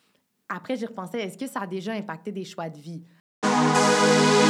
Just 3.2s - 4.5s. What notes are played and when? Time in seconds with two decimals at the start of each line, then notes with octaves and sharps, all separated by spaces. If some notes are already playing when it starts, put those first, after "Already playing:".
3.43 D#3 G#3 B3
3.74 G#4 B4